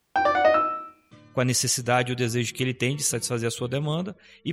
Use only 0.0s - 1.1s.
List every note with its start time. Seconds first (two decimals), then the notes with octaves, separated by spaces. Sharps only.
0.16 G5
0.25 D5
0.35 F#5
0.45 D#5
0.54 E6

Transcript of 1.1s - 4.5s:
com a necessidade e o desejo que ele tem de satisfazer a sua demanda, e